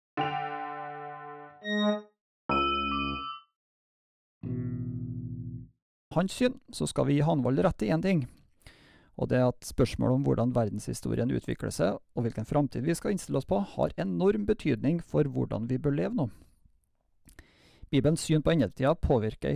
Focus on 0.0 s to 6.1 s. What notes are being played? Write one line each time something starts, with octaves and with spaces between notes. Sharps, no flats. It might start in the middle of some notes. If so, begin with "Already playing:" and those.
D3 G5 F7
G#3 A#6
C#2 E6 D#7
D6
A1 B2